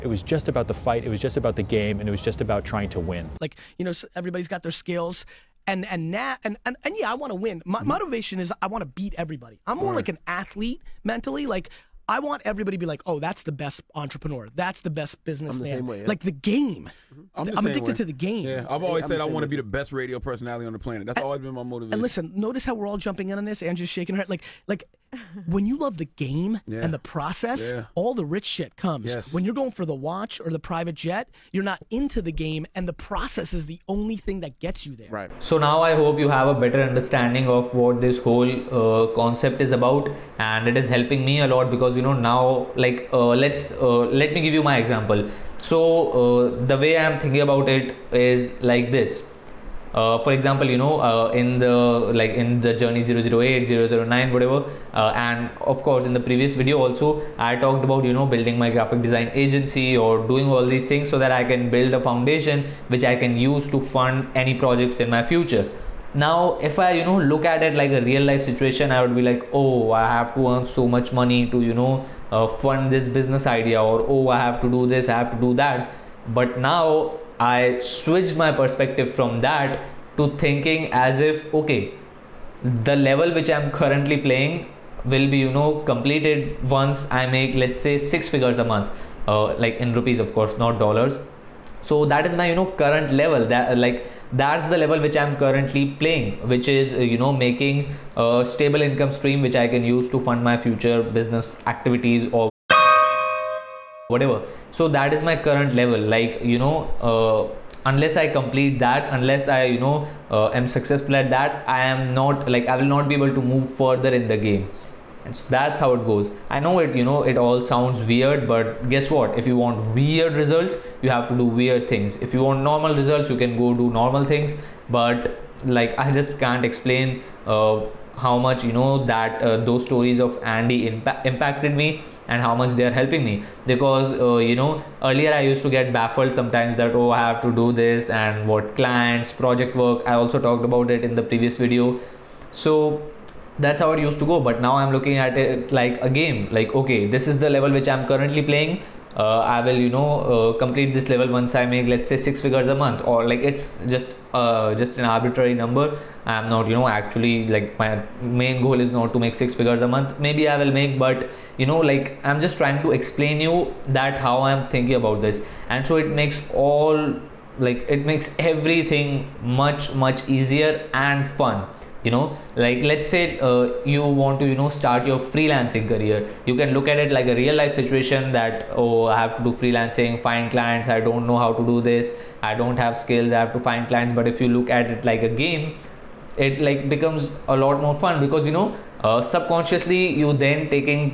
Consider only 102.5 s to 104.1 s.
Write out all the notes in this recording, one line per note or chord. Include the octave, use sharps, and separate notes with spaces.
C5 D#5 C#6 D#6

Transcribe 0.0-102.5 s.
It was just about the fight. It was just about the game, and it was just about trying to win. like you know everybody's got their skills and and now and, and and yeah i want to win my Mm-hmm. motivation is i want to beat everybody i'm more like an athlete mentally like I want everybody to be like, oh, that's the best entrepreneur. That's the best businessman. same way, yeah. Like the game. I'm, the I'm same addicted way. to the game. Yeah, I've always I'm said I want to be the best radio personality on the planet. That's always been my motivation. And listen, notice how we're all jumping in on this. Angie's shaking her head. Like, like when you love the game Yeah. and the process, Yeah. all the rich shit comes. Yes. When you're going for the watch or the private jet, you're not into the game, and the process is the only thing that gets you there. right. So now I hope you have a better understanding of what this whole uh, concept is about, and it is helping me a lot because you know now, like, uh, let's uh, let me give you my example. So uh, the way I'm thinking about it is like this. Uh, for example, you know, uh, in the like in the journey 008, 009, whatever, uh, and of course in the previous video also, I talked about you know building my graphic design agency or doing all these things so that I can build a foundation which I can use to fund any projects in my future. Now, if I you know look at it like a real life situation, I would be like, oh, I have to earn so much money to you know uh, fund this business idea, or oh, I have to do this, I have to do that. But now I switched my perspective from that to thinking as if okay, the level which I'm currently playing will be you know completed once I make let's say six figures a month. uh, like in rupees of course not dollars. So that is my you know current level. That like that's the level which i'm currently playing which is uh, you know making a stable income stream which i can use to fund my future business activities or